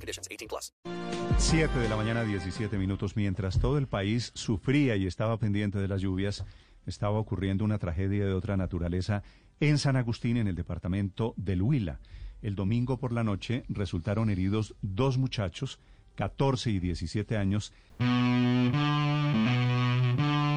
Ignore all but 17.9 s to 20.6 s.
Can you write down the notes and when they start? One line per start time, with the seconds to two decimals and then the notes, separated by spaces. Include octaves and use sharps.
18.00 B2
18.73 D3
19.34 A2
19.46 B2
20.19 D3